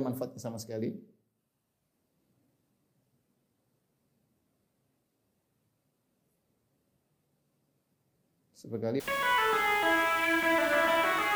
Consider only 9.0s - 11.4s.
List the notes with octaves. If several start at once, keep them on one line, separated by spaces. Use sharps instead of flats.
C#5
B4
A4
G#4
E4
E4
D4
E4
E4
F#4
G#4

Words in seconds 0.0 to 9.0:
ada manfaatnya sama sekali, sekali